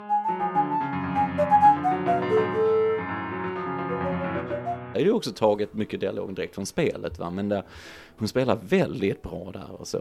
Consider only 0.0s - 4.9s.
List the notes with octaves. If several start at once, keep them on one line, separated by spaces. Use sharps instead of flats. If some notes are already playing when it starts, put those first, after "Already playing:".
Already playing: G#3
G#5
A5
F#3
F3 G#5
D3 G#5
A5
C#3
F#2
F2
F2 G#5
F#2 D5
G#5
G#5
D3
F3
F#5
F#3
B2 F5
G#2
A4
G#2
A4
F#2
A2
F#3
F#3
F3
C#3
F3
F#2 B4
F2
C#5
F#2
C#5
A2
B2 D5
B2 D5
F5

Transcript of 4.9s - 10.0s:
Det är också taget mycket dialog direkt från spelet va. Men där, hon spelar väldigt bra där och så.